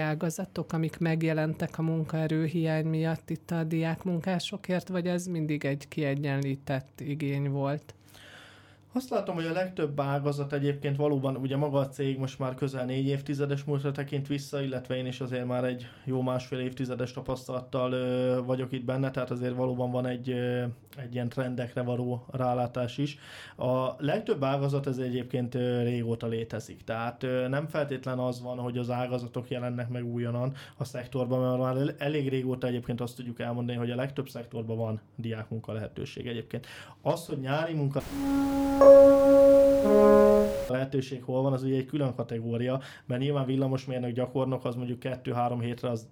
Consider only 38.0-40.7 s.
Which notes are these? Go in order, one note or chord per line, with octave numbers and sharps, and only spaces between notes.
C#4
C#5
G#3